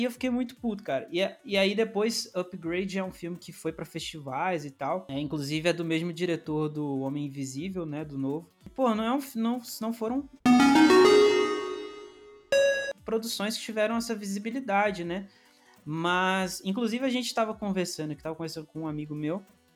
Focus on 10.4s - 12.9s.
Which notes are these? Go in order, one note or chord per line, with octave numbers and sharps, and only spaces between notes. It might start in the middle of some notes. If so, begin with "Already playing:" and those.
B3
C#4
D#4
F#4
G#4
C#5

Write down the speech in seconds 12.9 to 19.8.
produções que tiveram essa visibilidade, né? Mas, inclusive, a gente tava conversando, que tava conversando com um amigo meu,